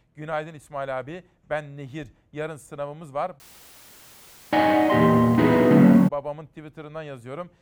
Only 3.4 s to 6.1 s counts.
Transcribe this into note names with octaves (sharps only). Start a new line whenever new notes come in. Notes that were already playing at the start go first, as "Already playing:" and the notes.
D#4 D5 D#5 F#5 G#5
E2 A#2 G4 D#5 C6
B3 D#4 E4 F#4 G#4 B4
D3 F#3 A3 A#3 C#4